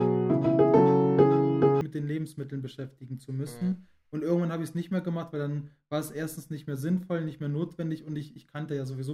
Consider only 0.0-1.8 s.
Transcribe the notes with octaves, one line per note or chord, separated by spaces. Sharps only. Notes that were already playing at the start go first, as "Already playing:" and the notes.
Already playing: B2 F#3 G#4
C#3 E3 E4
E4
G#4
C#3 F#3 A4
C#3 E3 G#4
C#3 G#4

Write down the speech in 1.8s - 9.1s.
mit den Lebensmitteln beschäftigen zu müssen. Mhm. Und irgendwann habe ich es nicht mehr gemacht, weil dann war es erstens nicht mehr sinnvoll, nicht mehr notwendig und ich, ich kannte ja sowieso